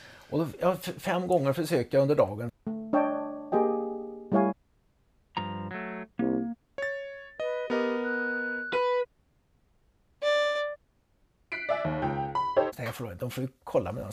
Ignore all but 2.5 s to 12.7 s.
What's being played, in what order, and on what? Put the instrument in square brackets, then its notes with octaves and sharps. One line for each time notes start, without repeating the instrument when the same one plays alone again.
[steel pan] A3
D4 C#5 D#5 G5 A5
A#3 G4 G#4 D#5 G5
G3 A3 E4 C#5 F5 G#5
[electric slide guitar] G2 F3 A#5
F#3 A3
[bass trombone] C2 [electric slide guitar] A#3
[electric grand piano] C#5 A6
[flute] B4 [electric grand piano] D#5
[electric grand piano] B3 A#4 D#5 [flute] G4
[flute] F#6
[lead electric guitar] B4 [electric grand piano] D#7
[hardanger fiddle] D5
[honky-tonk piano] F#6 B6 C7 D7
D5 E5 G#5
D#2
C#2 G5
B5
D#4 G4 A4 C5 C#5